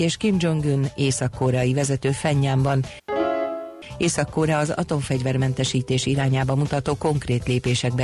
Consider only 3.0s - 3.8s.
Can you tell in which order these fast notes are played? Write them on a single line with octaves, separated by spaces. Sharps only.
G#4 C#4 E4 F4 E5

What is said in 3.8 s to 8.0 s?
Észak-Korea az atomfegyvermentesítés irányába mutató konkrét lépésekbe